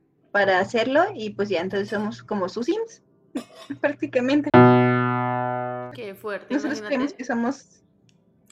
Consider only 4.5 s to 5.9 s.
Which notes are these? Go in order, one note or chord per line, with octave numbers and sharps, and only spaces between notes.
B2